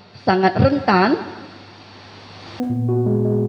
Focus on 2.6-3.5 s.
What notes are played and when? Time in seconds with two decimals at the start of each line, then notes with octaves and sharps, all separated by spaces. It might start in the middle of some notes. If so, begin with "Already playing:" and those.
Already playing: B3
2.70 A#2
2.89 F#4
3.06 G#3
3.25 G#3